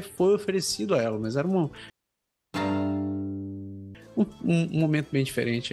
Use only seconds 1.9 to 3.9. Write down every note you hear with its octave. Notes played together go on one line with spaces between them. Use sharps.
G2 A3 F5 A5 A#5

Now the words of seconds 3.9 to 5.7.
um, um momento bem diferente